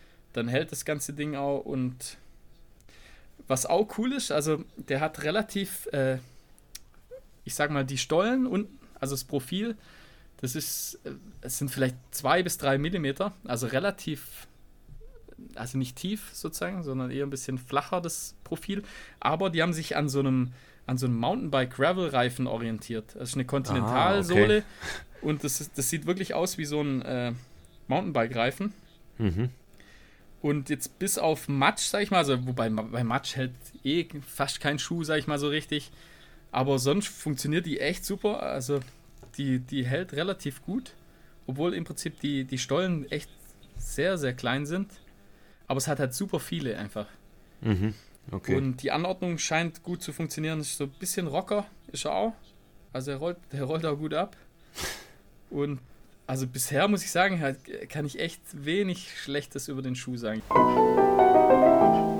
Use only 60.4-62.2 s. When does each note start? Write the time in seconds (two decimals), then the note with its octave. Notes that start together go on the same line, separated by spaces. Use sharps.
60.51 C6
60.55 B2 F#3 B3 D#4 B4 B5
60.77 A4 A5
60.97 G4 G5
61.19 F#4 F#5
61.34 D#4 D#5
61.50 C4 C5
61.62 D#5
61.66 E4 E5
61.81 E3 A3 D#4 G4 G5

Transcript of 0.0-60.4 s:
dann hält das ganze Ding auch und was auch cool ist, also der hat relativ, äh, ich sag mal, die Stollen und also das Profil, das ist, äh, es sind vielleicht zwei bis drei Millimeter, also relativ also nicht tief sozusagen, sondern eher ein bisschen flacher das Profil. Aber die haben sich an so einem, an so einem Mountainbike-Gravel-Reifen orientiert. Das ist eine Kontinentalsohle ah, okay. und das, ist, das sieht wirklich aus wie so ein äh, Mountainbike-Reifen. Mhm. Und jetzt bis auf Matsch, sag ich mal, also wobei bei Matsch hält eh fast kein Schuh, sag ich mal so richtig. Aber sonst funktioniert die echt super. Also die, die hält relativ gut, obwohl im Prinzip die, die Stollen echt sehr, sehr klein sind. Aber es hat halt super viele einfach. Mhm. Okay. Und die Anordnung scheint gut zu funktionieren. Ist so ein bisschen Rocker, ist er auch. Also er rollt, der rollt auch gut ab. Und also bisher muss ich sagen, halt, kann ich echt wenig Schlechtes über den Schuh sagen.